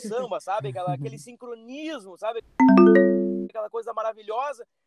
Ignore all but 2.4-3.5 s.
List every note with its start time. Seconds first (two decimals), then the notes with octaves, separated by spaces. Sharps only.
2.60 C4
2.69 G3
2.78 F4
2.86 A4
2.95 C#5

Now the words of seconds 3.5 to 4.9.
Aquela coisa maravilhosa.